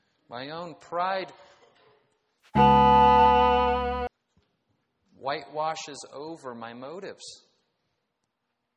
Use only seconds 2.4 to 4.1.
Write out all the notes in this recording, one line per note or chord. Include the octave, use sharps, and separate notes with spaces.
C#2 B3 A5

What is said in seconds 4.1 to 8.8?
whitewashes over my motives.